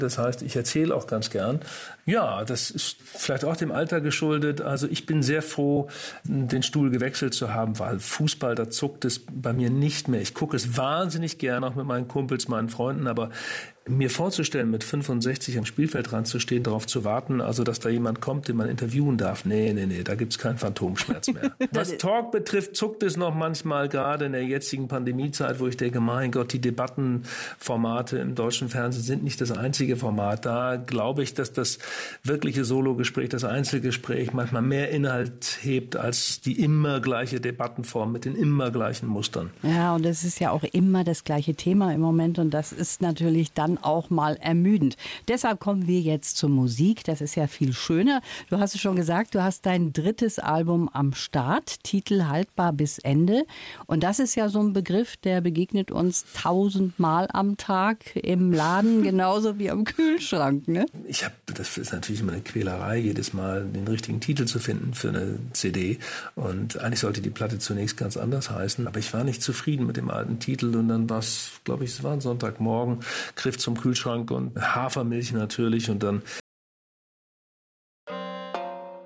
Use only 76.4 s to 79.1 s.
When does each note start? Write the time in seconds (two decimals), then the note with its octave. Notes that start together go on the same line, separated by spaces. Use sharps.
78.07 F#3 C4 A#4 D5
78.54 F3 C#5 A#5